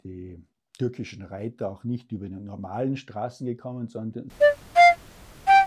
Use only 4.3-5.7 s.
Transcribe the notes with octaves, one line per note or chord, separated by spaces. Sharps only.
D5
F5
G5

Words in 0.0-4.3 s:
die türkischen Reiter auch nicht über die normalen Straßen gekommen, sondern